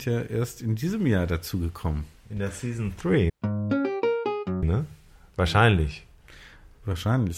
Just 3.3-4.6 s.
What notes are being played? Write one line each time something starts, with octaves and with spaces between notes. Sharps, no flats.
G#2
C#4
G4
A#4
G#4
F#2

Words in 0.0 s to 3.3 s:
ja erst in diesem Jahr dazugekommen. In der Season 3,